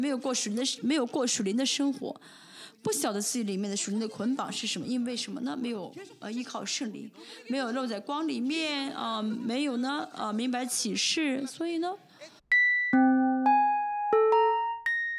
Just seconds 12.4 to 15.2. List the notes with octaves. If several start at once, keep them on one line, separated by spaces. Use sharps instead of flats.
B6
C4
G#5
A4
A#5
A#6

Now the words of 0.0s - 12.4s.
没有过属灵的，没有过属灵的生活，不晓得自己里面的属灵的捆绑是什么。因为什么呢？没有呃依靠圣灵，没有露在光里面啊，没有呢啊明白启示，所以呢，